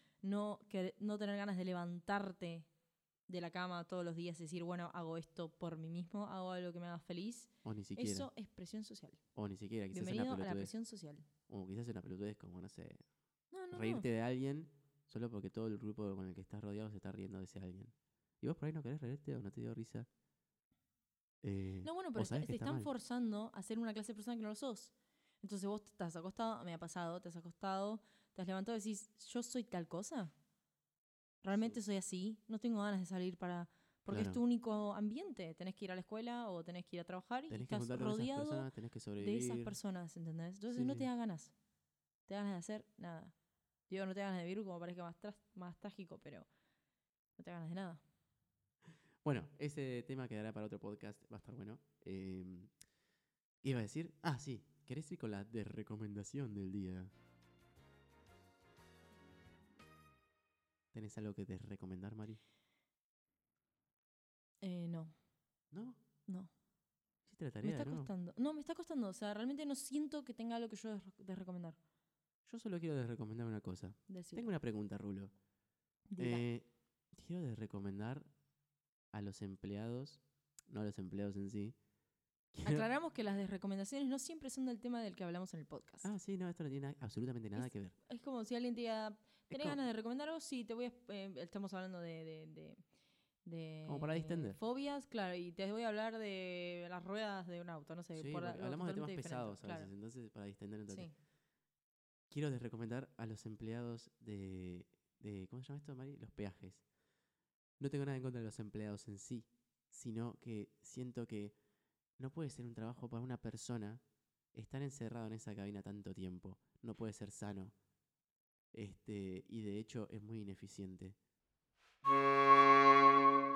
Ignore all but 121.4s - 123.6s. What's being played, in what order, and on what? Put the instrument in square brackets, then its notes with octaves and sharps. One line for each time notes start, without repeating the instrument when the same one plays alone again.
[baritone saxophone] C#3 [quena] C#6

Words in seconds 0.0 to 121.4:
no, que, no tener ganas de levantarte de la cama todos los días decir, bueno, hago esto por mí mismo, hago algo que me haga feliz. O ni siquiera. Eso es presión social. O ni siquiera. Quizás Bienvenido una a la presión social. O quizás una pelotudez como, no sé, No, no, reírte de alguien solo porque todo el grupo con el que estás rodeado se está riendo de ese alguien. ¿Y vos por ahí no querés reírte o no te dio risa? Eh, no. No, bueno, pero te está están mal. forzando a ser una clase de persona que no lo sos. Entonces vos te estás acostado, me ha pasado, te has acostado, te has levantado y decís, ¿yo soy tal cosa? ¿Realmente Sí. soy así? No tengo ganas de salir para... Porque es tu único ambiente. Tenés que ir a la escuela o tenés que ir a trabajar y Tenés estás esas rodeado personas, tenés que de esas personas, ¿entendés? Entonces Sí, no te da ganas. Te da ganas de hacer nada. Digo, no te da ganas de vivir como parezca más, más trágico, pero no te da ganas de nada. Bueno, ese tema quedará para otro podcast, va a estar bueno. Eh, iba a decir, ah, sí, ¿querés ir con la de recomendación del día? ¿Tenés algo que te recomendar, Mari? Eh, no, ¿No? no. ¿Hiciste la Me tarea, está no? costando. No, me está costando. O sea, realmente no siento que tenga algo que yo de, recomendar. Yo solo quiero de recomendar una cosa. Decir. Tengo una pregunta, Rulo. Eh, quiero de recomendar a los empleados, no a los empleados en sí. Aclaramos que las de recomendaciones no siempre son del tema del que hablamos en el podcast. Ah, sí, no, esto no tiene absolutamente nada Es- que ver. Es como si alguien te diga, ¿tenés ganas de recomendar algo? Sí, te voy a... eh, estamos hablando de... de, de- de, Como para distender. fobias, claro, y te voy a hablar de las ruedas de un auto, no sé. Sí, por hablamos de temas pesados a veces, entonces para distender claro. Sí. Quiero de recomendar a los empleados de, de. ¿Cómo se llama esto, Mari? Los peajes. No tengo nada en contra de los empleados en sí, sino que siento que no puede ser un trabajo para una persona estar encerrado en esa cabina tanto tiempo. No puede ser sano. Este, y de hecho es muy ineficiente.